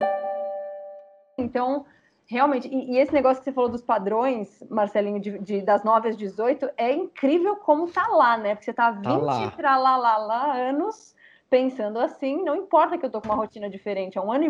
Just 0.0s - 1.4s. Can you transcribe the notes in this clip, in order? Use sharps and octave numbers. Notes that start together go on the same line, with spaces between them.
D5 G5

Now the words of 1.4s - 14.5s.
Então, realmente, e, e, esse negócio que você falou dos padrões, Marcelinho, de, de, das 9 às 18, é incrível como tá lá, né? Porque você tá 20 tá para lá, lá, lá anos pensando assim, não importa que eu tô com uma rotina diferente, há um ano e